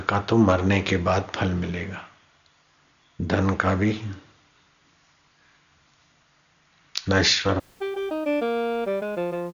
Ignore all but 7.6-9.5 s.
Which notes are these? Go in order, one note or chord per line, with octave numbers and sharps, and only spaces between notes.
G4
G4
D#4
D4
A#3
G3
G#3
F3
F3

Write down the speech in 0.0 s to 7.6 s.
का तो मरने के बाद फल मिलेगा। धन का भी। नश्वर